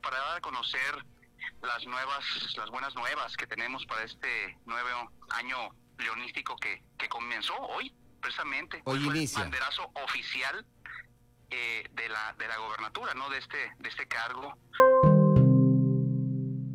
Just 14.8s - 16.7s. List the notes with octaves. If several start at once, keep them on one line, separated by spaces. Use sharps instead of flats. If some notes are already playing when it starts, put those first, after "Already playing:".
Already playing: C5
D#3 G3
C3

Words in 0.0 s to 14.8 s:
para dar a conocer las nuevas, las buenas nuevas que tenemos para este nuevo año leonístico que, que comenzó hoy, precisamente. Hoy Fue inicia. el banderazo oficial eh, de la de la gobernatura, ¿no? De este de este cargo